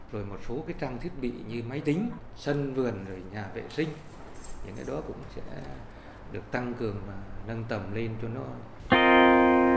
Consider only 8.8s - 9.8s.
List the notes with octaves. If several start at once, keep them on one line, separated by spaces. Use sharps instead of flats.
C4 F4 A#4 D#5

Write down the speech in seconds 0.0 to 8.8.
Rồi một số cái trang thiết bị như máy tính, sân vườn rồi nhà vệ sinh những cái đó cũng sẽ được tăng cường và nâng tầm lên cho nó